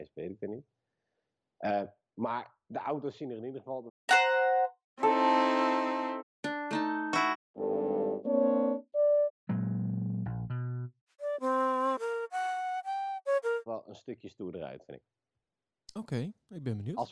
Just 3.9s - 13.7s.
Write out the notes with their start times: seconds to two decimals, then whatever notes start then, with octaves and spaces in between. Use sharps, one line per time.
4.09 C5 F#5 A#5
5.03 C4 D#4 E4 A4
6.44 D4
6.71 A3 D#4 A5
7.13 E4 F#4
7.57 G#1 G2 A4
8.26 A#3 C4 D4 C#5
8.95 D5
9.49 A#2 F#3 G#3
10.26 A#1
10.50 B2
11.20 D5
11.40 C4
11.99 A#4
12.32 F#5
12.85 G5
13.26 C#5
13.43 A#4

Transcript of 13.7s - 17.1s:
wel een stukje stoerder uit, vind ik. Oké, ik ben benieuwd. Als